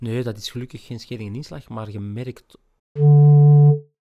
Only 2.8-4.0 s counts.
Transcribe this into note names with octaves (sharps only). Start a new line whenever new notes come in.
D3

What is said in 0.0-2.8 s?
Nee, dat is gelukkig geen schering en inslag, maar je merkt